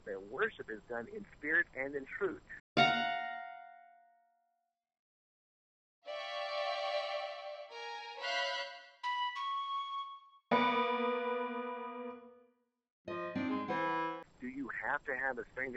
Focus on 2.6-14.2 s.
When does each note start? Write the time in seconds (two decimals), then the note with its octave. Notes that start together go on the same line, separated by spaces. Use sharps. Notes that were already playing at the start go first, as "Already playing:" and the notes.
2.77 F5 F#5 A#5
6.05 D5 E5 F5 G5 C#6
7.70 A#4 G#5
8.18 C#5 E5 F5 B5 F#6 G6
9.03 B5
9.36 C#6
10.51 A#3 B3 B4 C#7
13.08 F3 D#5
13.35 C4 D4 D#4
13.49 G#3
13.68 E3 C5 F#5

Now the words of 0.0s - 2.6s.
their worship is done in spirit and in truth.